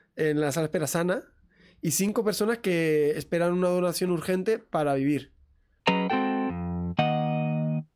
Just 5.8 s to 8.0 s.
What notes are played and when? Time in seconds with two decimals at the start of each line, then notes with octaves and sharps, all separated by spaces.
5.87 F#3 C#4 G#4 B4 D#5 A#5
6.10 G#3 C4 C#4 F#4 A4 G5
6.49 F2
6.99 D#3 A#3 D#5 F#5